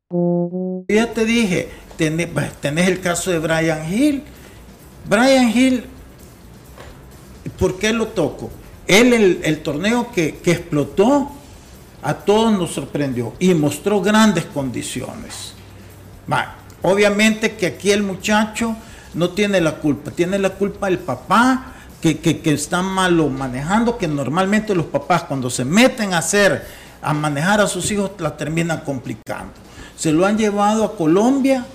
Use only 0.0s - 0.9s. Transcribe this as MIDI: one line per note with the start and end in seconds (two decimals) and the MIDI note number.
0.12 0.44 53
0.52 0.77 54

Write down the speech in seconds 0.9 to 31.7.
ya te dije, tenés, el caso de Brian Hill. Brian Hill, ¿por qué lo toco? Él, el, torneo que, que explotó, a todos nos sorprendió y mostró grandes condiciones obviamente que aquí el muchacho no tiene la culpa, tiene la culpa el papá que, que, está malo manejando, que normalmente los papás cuando se meten a hacer, a manejar a sus hijos, la terminan complicando. Se lo han llevado a Colombia